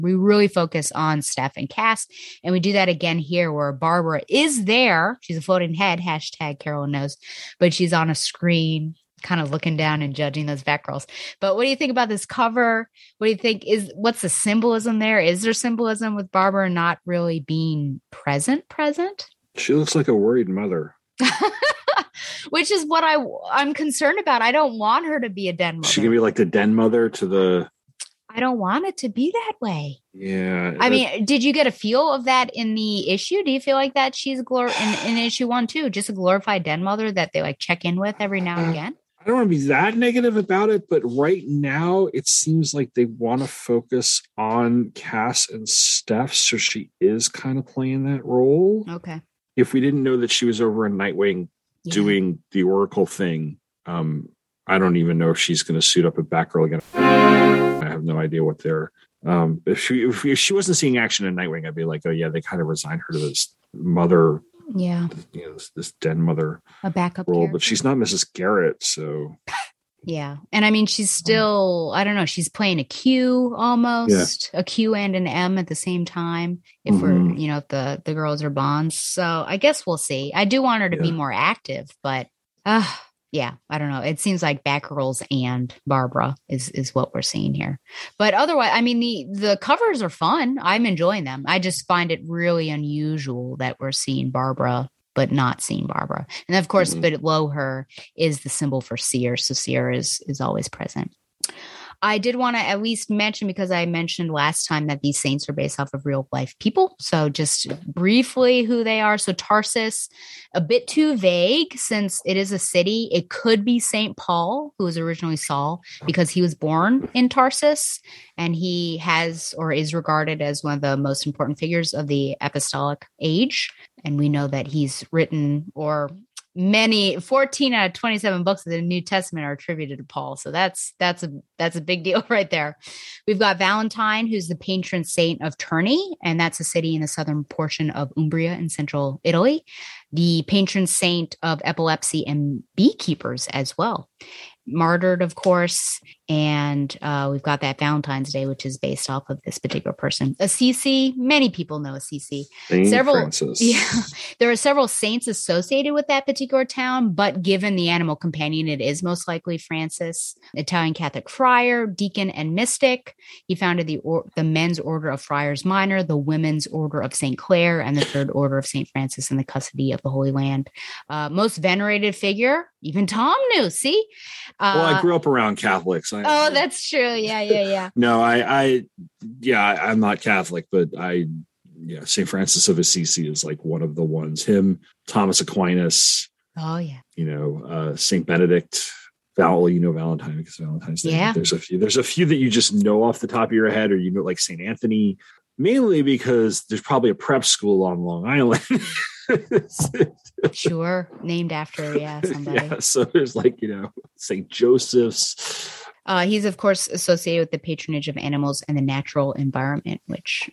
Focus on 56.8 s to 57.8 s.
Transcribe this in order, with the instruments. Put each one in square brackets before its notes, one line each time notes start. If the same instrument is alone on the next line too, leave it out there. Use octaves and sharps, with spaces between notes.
[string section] C#3 G#3 C4 F4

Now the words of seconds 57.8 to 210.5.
I have no idea what they're. Um, if she if, if she wasn't seeing action in Nightwing, I'd be like, oh yeah, they kind of resigned her to this mother, Yeah. you know, this, this den mother A backup role. character. But she's not Mrs. Garrett, so Yeah. And I mean, she's still, I don't know, she's playing a Q almost, a Q and an M at the same time. If we're, Mhm. you know, if the, the girls are bonds. So I guess we'll see. I do want her to be more active, but uh, yeah, I don't know. It seems like Batgirls and Barbara is, is what we're seeing here. But otherwise, I mean, the, the covers are fun. I'm enjoying them. I just find it really unusual that we're seeing Barbara but not seeing Barbara. And of course, Mhm. below her is the symbol for Seer. So Seer is is always present. I did want to at least mention because I mentioned last time that these saints are based off of real life people. So just briefly who they are. So Tarsus, a bit too vague since it is a city. It could be Saint Paul, who was originally Saul, because he was born in Tarsus and he has or is regarded as one of the most important figures of the apostolic age. And we know that he's written or many 14 out of 27 books of the new testament are attributed to paul. So that's that's a that's a big deal right there. We've got valentine who's the patron saint of terni and that's a city in the southern portion of umbria in central italy. The patron saint of epilepsy and beekeepers as well. Martyred, of course. And uh, we've got that Valentine's Day, which is based off of this particular person. Assisi, many people know Assisi. Saint several, Francis. yeah, there are several saints associated with that particular town, but given the animal companion, it is most likely Francis, Italian Catholic friar, deacon, and mystic. He founded the or- the men's order of Friars Minor, the women's order of Saint Clare, and the third order of Saint Francis in the custody of the Holy Land. Uh, most venerated figure, even Tom knew. See, uh, well, I grew up around Catholics. I, Oh, that's true. Yeah, yeah, yeah. no, I, I, yeah, I- I'm not Catholic, but I, yeah, Saint Francis of Assisi is like one of the ones. Him, Thomas Aquinas, Oh, yeah. you know, uh, Saint Benedict. Val, you know Valentine because Valentine's Day. Yeah. There's a few. There's a few that you just know off the top of your head, or you know, like Saint Anthony. Mainly because there's probably a prep school on Long Island. Sure. Named after, yeah, somebody. yeah, so there's like you know Saint Joseph's. Uh, he's, of course, associated with the patronage of animals and the natural environment, which